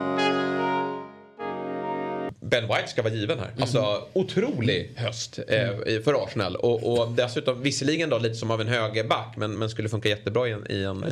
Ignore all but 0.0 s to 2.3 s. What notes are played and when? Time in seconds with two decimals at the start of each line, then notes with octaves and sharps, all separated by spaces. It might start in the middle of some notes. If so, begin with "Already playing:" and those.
Already playing: F#2 C#3 G#3
0.16 G#4
0.57 A#4
1.39 F#2 C#3 A#3 D#4 G#4
1.81 A#4